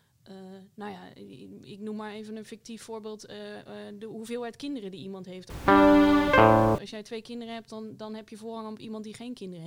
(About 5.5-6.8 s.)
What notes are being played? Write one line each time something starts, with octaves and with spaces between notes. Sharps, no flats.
G3 D4
A2 C5